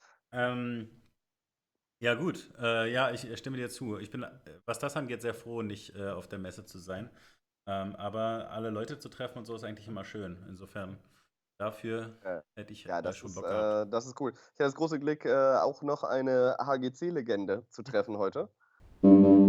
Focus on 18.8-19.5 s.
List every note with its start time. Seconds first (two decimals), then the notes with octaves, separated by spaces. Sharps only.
19.03 G2
19.23 G2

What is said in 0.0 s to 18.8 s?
Ähm, ja, gut. Äh, ja, ich äh, stimme dir zu. Ich bin, was das angeht, sehr froh, nicht äh, auf der Messe zu sein. Ähm, aber alle Leute zu treffen und so ist eigentlich immer schön. Insofern, dafür hätte ich Ja, das schon ist, Bock gehabt. äh, das ist cool. Ich hatte das große Glück, äh, auch noch eine HGC-Legende zu treffen heute.